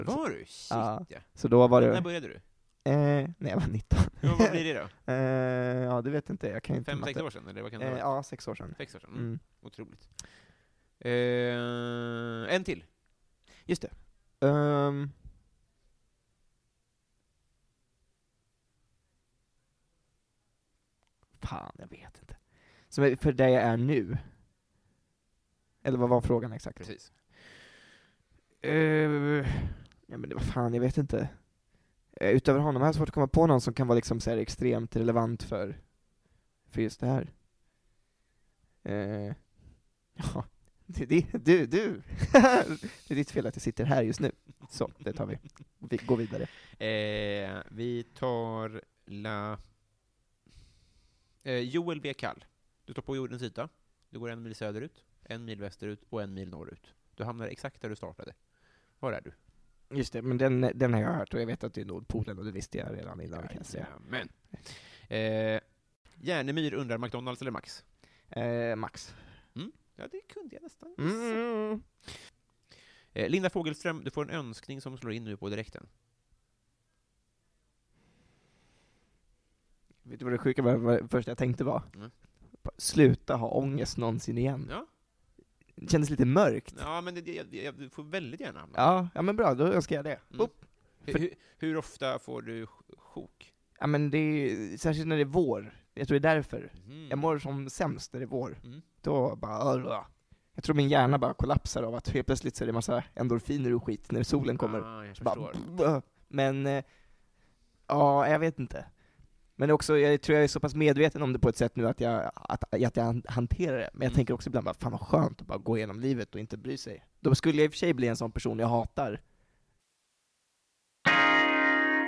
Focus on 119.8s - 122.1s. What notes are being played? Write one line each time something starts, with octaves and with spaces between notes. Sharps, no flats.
C#4 D#4 F4 G#4 A#4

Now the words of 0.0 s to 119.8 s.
Var du? Shit Ja. Så då var När det, började du? eh, nej jag var 19. Ja, vad blir det då? Eh, ja, det vet inte, jag kan inte Fem, sex matte. år sedan, eller vad kan det Eh, ja, sex år sedan. Sex år sedan? Mm. Mm. Otroligt. Eh, en till. Just det. Ehm. Fan, jag vet inte. Som är för där jag är nu. Eller vad var frågan exakt? Precis. Eh, ja men var fan, jag vet inte. Eh, utöver honom har jag svårt att komma på någon som kan vara liksom så extremt relevant för, för just det här. Eh, ja, det, du, du! det är ditt fel att jag sitter här just nu. Så, det tar vi. Vi går vidare. Eh, vi tar la... Eh, Joel B. Kall. Du står på jordens yta. Du går en mil söderut, en mil västerut och en mil norrut. Du hamnar exakt där du startade. Var är du? Just det, men den, den har jag hört och jag vet att det är Nordpolen och det visste jag redan innan kan jag säga. Men. Eh, Järnemyr undrar McDonalds eller Max? Eh, Max. Ja, det kunde jag nästan. Mm. Eh, Linda Fogelström, du får en önskning som slår in nu på direkten. Vet du vad det sjuka var, vad det första jag tänkte var? Mm. Sluta ha ångest någonsin igen. Ja, Det kändes lite mörkt. ja men det, jag, jag, du får väldigt gärna hamna. Ja, ja men bra, då önskar jag det. Mm. Hur, hur, hur ofta får du sj- sjok? Ja men det är, särskilt när det är vår, jag tror det är därför. Mhm. Jag mår som sämst när det är vår. Mm. Då bara, jag tror min hjärna bara kollapsar av att helt plötsligt så är det massa endorfiner och skit när solen kommer. Ah, jag bara, men, eh, ja, jag vet inte. Men också, jag tror jag är så pass medveten om det på ett sätt nu att jag, att, att jag han- hanterar det. Men jag Mm. tänker också ibland bara, fan vad skönt att bara gå igenom livet och inte bry sig. Då skulle jag i och för sig bli en sån person jag hatar,